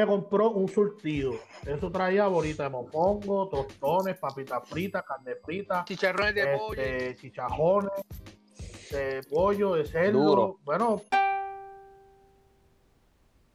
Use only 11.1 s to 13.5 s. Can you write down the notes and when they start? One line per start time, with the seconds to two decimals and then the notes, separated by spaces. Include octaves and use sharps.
11.12 G4 G5